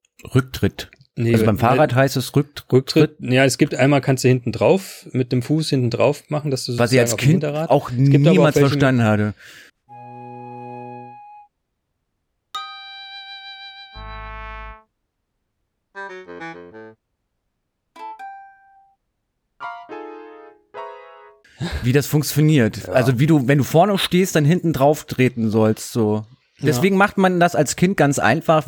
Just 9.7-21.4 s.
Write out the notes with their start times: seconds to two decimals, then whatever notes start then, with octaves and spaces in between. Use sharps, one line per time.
9.89 B2 G#5
12.55 G5 D#6
13.95 G#1 A3
15.96 G3
16.09 F#3
16.26 F2
16.40 E3
16.54 F2
16.71 A2
17.96 E4 A4
18.19 G5
19.60 F5 A#5 B5 C#6 D6 F6
19.89 D#4 F4 G#4 A4 G#5
20.74 G#4 B4 C5 E5 A#5 C#6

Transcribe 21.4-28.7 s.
wie das funktioniert. Ja. Also wie du, wenn du vorne stehst, dann hinten drauf treten sollst, so. Deswegen ja. macht man das als Kind ganz einfach.